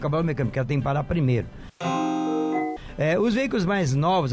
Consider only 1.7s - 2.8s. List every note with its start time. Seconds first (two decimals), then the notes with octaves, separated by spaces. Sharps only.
1.81 C3 F3 F#4 C5 C6
1.93 D#4
2.27 A#4
2.52 F#4 F#5